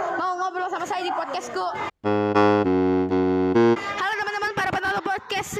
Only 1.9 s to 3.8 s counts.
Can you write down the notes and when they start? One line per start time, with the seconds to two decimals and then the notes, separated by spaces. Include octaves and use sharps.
2.05 G#2
2.35 G#2
2.65 F#2
3.10 F#2
3.55 A#2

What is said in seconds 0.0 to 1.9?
mau ngobrol sama saya di podcastku.